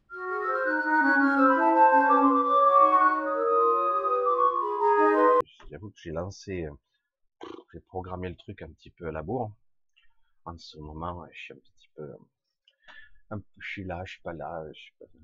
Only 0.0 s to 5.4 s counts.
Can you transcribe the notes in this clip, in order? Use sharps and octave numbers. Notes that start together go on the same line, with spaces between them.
F#4 F6
G#4 F6
E6
C5
F6
D#4 F#6
F#6
D#4
F#6
C#4 F#6
C#4 F6
C5 E6
B5
E4
A5
C5 A5
C#4 A5
B4 D6
C6
B4
D6
C#5 D6
F#4 D6
D#4 C#6
D#4 F#6
C#5
D#6
A#4 E6
D#6
F4
C#5
G4
B4
F4 D6
C#6
F4
G#4 B5
G#4 A#5
D#4 A#5
B4 C6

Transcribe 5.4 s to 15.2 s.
j'avoue que j'ai lancé, j'ai programmé le truc un petit peu à la bourre. En ce moment, je suis un petit peu je suis là, je suis pas là, je suis pas